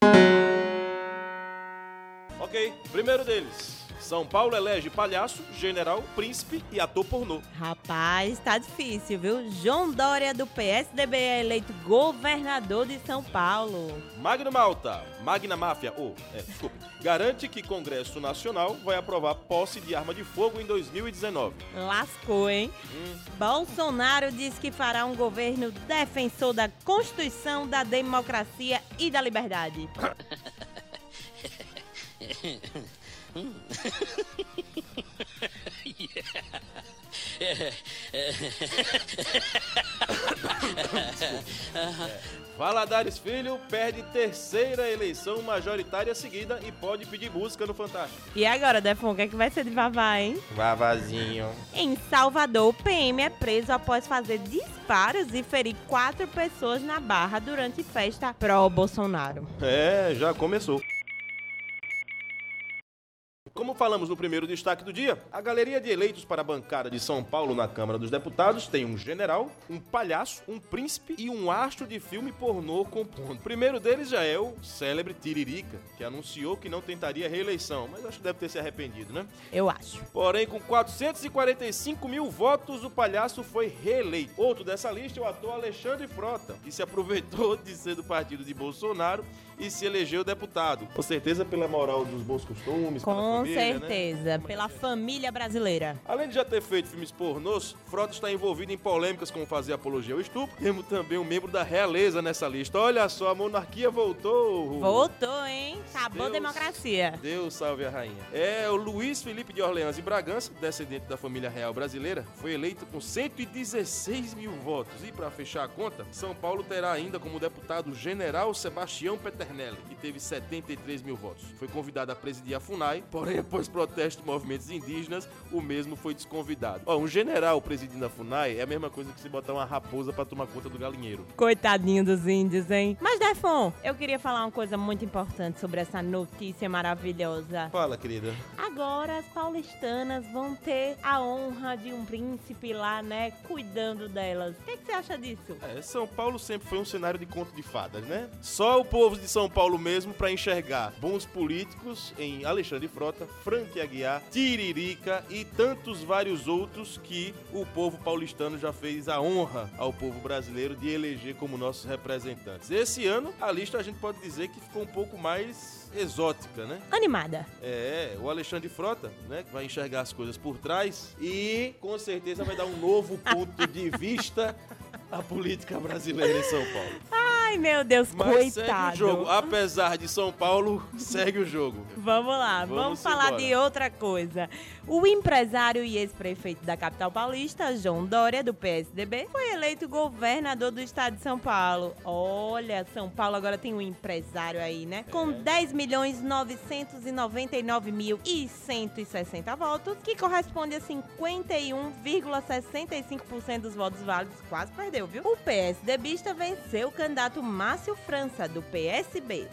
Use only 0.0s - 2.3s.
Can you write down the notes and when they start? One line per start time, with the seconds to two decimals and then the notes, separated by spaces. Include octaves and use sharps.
0.02 G#3
0.13 F#3